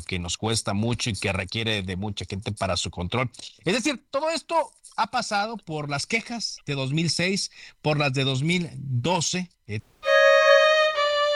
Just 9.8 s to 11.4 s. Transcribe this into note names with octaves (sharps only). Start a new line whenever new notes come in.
C#5 D#5
D5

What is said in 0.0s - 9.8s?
que nos cuesta mucho y que requiere de mucha gente para su control. Es decir, todo esto ha pasado por las quejas de 2006, por las de 2012, eh,